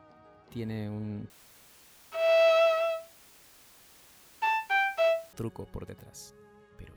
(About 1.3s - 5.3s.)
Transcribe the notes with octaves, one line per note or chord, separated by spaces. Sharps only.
E5
A5
G5
E5